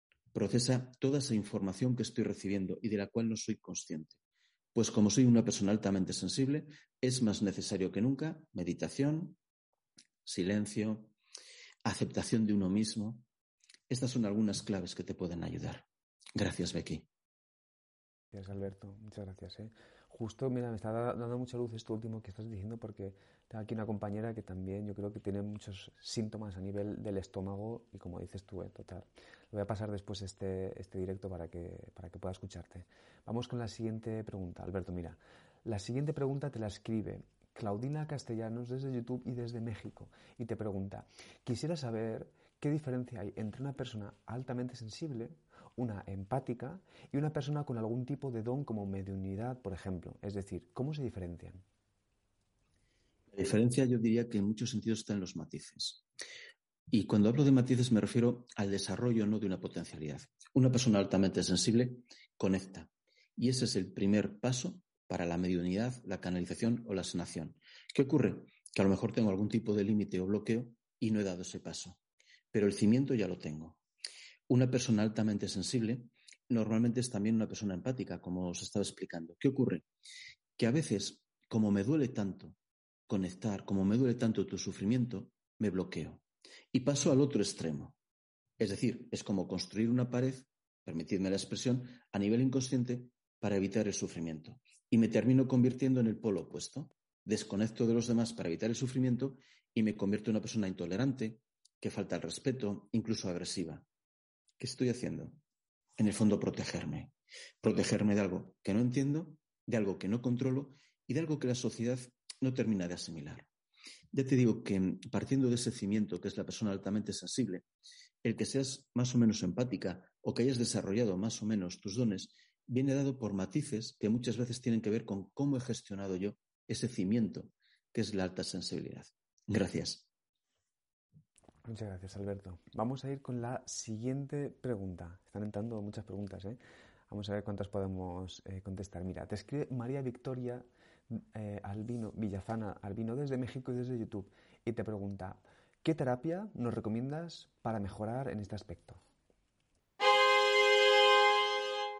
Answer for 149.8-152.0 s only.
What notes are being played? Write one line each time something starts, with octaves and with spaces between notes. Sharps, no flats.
G#4 C5 C6